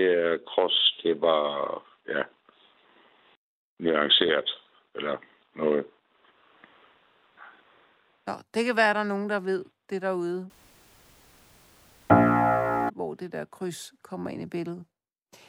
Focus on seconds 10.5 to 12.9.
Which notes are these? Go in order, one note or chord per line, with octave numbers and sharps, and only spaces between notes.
A#1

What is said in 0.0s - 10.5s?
er cross. Det er bare... Ja. Nuanceret. Eller noget. Nå, det kan være, at der er nogen, der ved det derude,